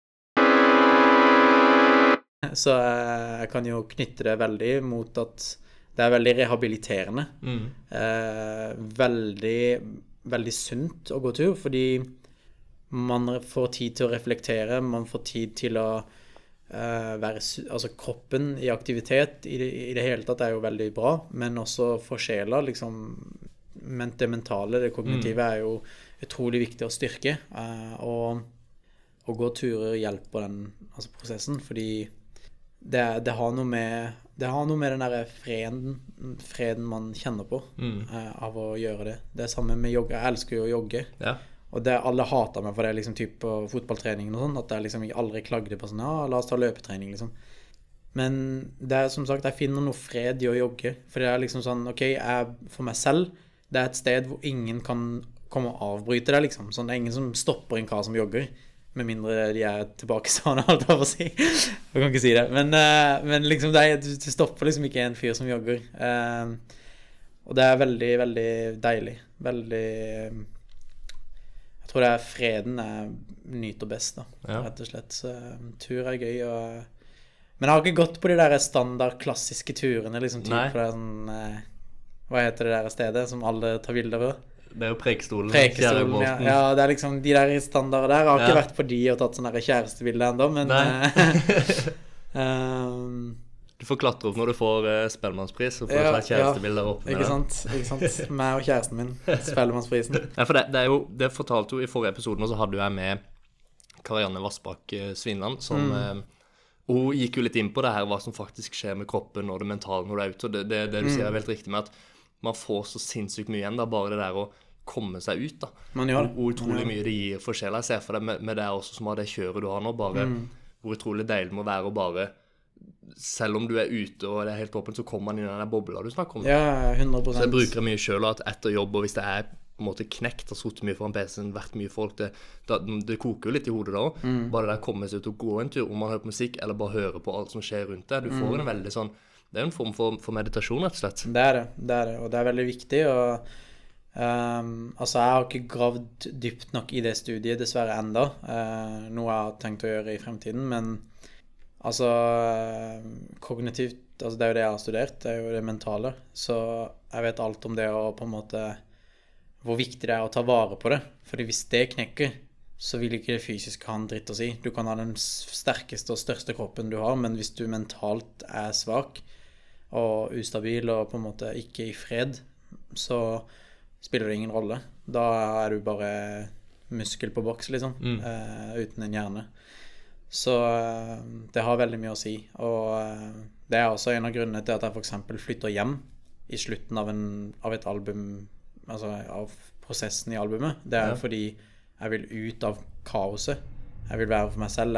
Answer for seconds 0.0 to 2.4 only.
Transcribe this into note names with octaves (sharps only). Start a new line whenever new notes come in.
C4 C#4 E4 G#4 B4 D5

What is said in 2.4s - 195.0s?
så eh, jeg kan jo knytte det veldig mot at det er veldig rehabiliterende. Mm. Eh, veldig, veldig sunt å gå tur, fordi man får tid til å reflektere, man får tid til å eh, være Altså, kroppen i aktivitet i det, i det hele tatt er jo veldig bra, men også for sjela, liksom men Det mentale, det kognitive, er jo utrolig viktig å styrke. eh, og å gå turer hjelper den altså prosessen, fordi det, det har noe med Det har noe med den derre freden, freden man kjenner på Mm. eh, av å gjøre det. Det er samme med jogge. Jeg elsker jo å jogge. Ja. Og det alle hater meg for det liksom typ på fotballtreningen og sånn, at jeg liksom aldri klagde på sånn Ja, la oss ta løpetrening, liksom. Men det er som sagt, jeg finner noe fred i å jogge. For det er liksom sånn Ok, jeg for meg selv Det er et sted hvor ingen kan komme og avbryte deg, liksom. Sånn, det er ingen som stopper en kar som jogger. Med mindre de er tilbakestående, holdt jeg på å si. Jeg kan ikke si det. Men, eh, men liksom, det er, du stopper liksom ikke en fyr som jogger. Eh, og det er veldig, veldig deilig. Veldig tror det er freden jeg nyter best, da, Ja. rett og slett. Så eh, tur er gøy. Og, men jeg har ikke gått på de der standard klassiske turene, liksom typ på det sånn eh, Hva heter det der stedet som alle tar bilder på? Det er jo Prekestolen. Prekestolen, ja. Ja. Det er liksom de der standarder der. Jeg har ikke vært på de og tatt sånne der kjærestebilder ennå, men. Du får klatre opp når du får uh, Spellemannspris, og får Ja, kjærestebilder opp med Ikke sant? Ikke sant? Meg og kjæresten min. Spellemannsprisen. Ja, for det, det er jo Det fortalte jo i forrige episode, og så hadde jeg med Karianne Vassbakk eh, Svinland, som Mm. eh, Hun gikk jo litt inn på det her, hva som faktisk skjer med kroppen og det mentale når du er ute. Og det, det, det du sier er helt riktig med at man får så sinnssykt mye igjen. da, Bare det der å komme seg ut. da. Man gjør det. Hvor utrolig mye det gir for sjela. Jeg ser for deg med, med det også som har det kjøret du har nå, bare Mm. hvor utrolig deilig det må være å bare Selv om du er ute og det er helt åpent, så kommer man inn i den bobla du snakker om. Ja, 100%. Så jeg bruker det mye sjøl etter jobb, og hvis det er på en måte knekt, har sittet mye foran PC-en, vært mye folk, det, da, det koker jo litt i hodet da òg. Mm. Bare det der å komme seg ut og gå en tur, om man hører på musikk eller bare hører på alt som skjer rundt deg. Du Mm. får en veldig sånn Det er jo en form for, for meditasjon, rett og slett. Det er det, det er det, og det er veldig viktig. Og Um, altså, jeg har ikke gravd dypt nok i det studiet, dessverre enda. uh, noe jeg har tenkt å gjøre i fremtiden, men altså eh, Kognitivt altså Det er jo det jeg har studert, det er jo det mentale. Så jeg vet alt om det å på en måte Hvor viktig det er å ta vare på det. Fordi hvis det knekker, så vil ikke det fysiske ha en dritt å si. Du kan ha den sterkeste og største kroppen du har, men hvis du mentalt er svak, og ustabil og på en måte ikke i fred, så spiller det ingen rolle. Da er du bare muskel på boks, liksom, eh, uten en hjerne. Så eh, det har veldig mye å si. Og eh, det er også en av grunnene til at jeg f.eks. flytter hjem i slutten av, en, av et album, altså av prosessen i albumet. Det er Ja. fordi jeg vil ut av kaoset. Jeg vil være for meg selv.